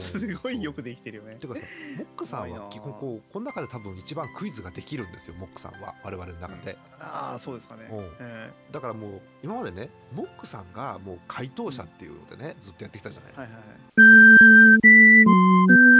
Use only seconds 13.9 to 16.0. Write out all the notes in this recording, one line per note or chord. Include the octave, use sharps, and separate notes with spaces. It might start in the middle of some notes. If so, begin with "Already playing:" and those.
A3 G6
A3
A3 B6
F#3 C6
B3 G6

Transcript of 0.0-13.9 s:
すごいよくできてるよね。ていうかさモックさんは基本こうこの中で多分一番クイズができるんですよモックさんは我々の中で、ああそうですかね。う。ん。えだからもう今までねモックさんがもう回答者っていうのでねずっとやってきたじゃない、ーはいはいはい。